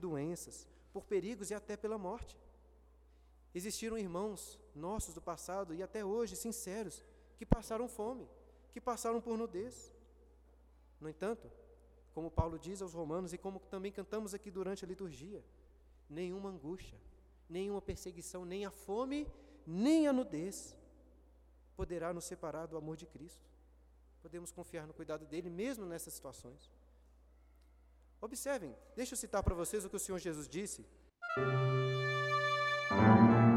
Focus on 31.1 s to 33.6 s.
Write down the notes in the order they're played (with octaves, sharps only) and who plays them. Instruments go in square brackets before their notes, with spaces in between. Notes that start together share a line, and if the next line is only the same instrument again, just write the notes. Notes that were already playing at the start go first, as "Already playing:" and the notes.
[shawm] F5
E5
[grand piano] C3 [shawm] D5
[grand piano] G2
A2
[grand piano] A#2 [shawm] D5
[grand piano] A#2 [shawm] E5